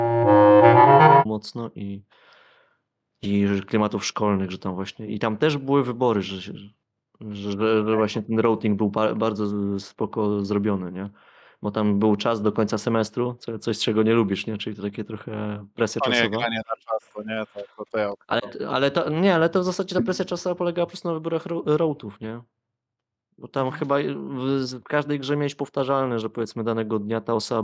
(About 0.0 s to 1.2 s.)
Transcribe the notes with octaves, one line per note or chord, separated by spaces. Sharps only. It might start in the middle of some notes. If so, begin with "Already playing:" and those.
Already playing: A#2
G#2
A#2
B2
C#3
D#3
C#3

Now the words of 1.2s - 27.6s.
mocno i, i klimatów szkolnych, że tam właśnie, i tam też były wybory, że, że, że, że właśnie ten routing był ba- bardzo spoko zrobiony, nie? Bo tam był czas do końca semestru, co, coś czego nie lubisz, nie? Czyli to takie trochę presja To nie czasowa. granie na czas, to nie, to, to, to ja. Ale, ale, to, nie, ale to w zasadzie ta presja czasowa polegała po prostu na wyborach ro- routów, nie? Bo tam chyba w, w każdej grze miałeś powtarzalne, że powiedzmy danego dnia ta osoba